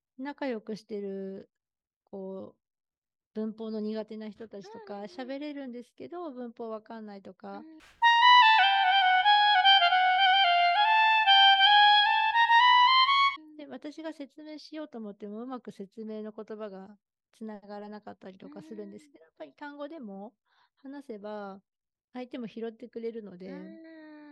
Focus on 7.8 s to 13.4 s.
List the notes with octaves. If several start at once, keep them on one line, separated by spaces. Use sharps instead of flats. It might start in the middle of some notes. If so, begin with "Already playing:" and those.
A#5
B5
A5
F#5
G5
F#5
G5
F#5
G#5
F#5
G5
F5
F#5
G5
F#5
G5
F5
G#5
A5
G5
G5
G#5
A5
A#5
A#5
B5
C6
C#6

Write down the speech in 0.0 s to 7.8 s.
仲良くしてる、こう、文法の苦手な人たちとか喋れるんですけど、文法わかんないとか、